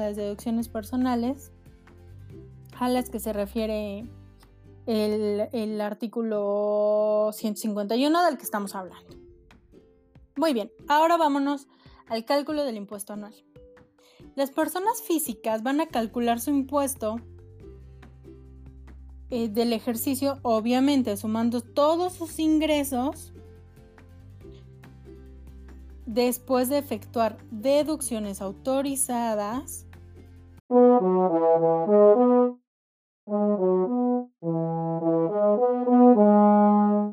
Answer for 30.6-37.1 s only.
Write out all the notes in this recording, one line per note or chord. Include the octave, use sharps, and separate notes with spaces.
B3
F#3
E3
E3
G#3
B3
G#3
F#3
B3
E3
E3
G#3
B3
B3
G#3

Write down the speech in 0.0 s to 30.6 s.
las deducciones personales a las que se refiere el, el artículo 151 del que estamos hablando. Muy bien, ahora vámonos al cálculo del impuesto anual. Las personas físicas van a calcular su impuesto eh, del ejercicio, obviamente sumando todos sus ingresos después de efectuar deducciones autorizadas,